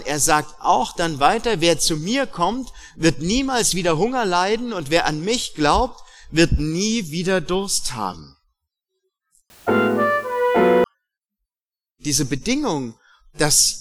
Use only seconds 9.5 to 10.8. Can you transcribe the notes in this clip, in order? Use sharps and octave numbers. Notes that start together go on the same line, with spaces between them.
A2 G#3 B3 F#4 A4 F5
D5
B4
F#3 B3 F4 A4 F5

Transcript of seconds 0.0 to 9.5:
er sagt auch dann weiter, wer zu mir kommt, wird niemals wieder Hunger leiden und wer an mich glaubt, wird nie wieder Durst haben.